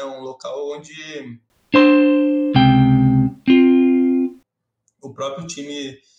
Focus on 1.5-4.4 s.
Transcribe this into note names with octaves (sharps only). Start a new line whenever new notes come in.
D4 C5 C6
C#2 C3 G5
C4 F4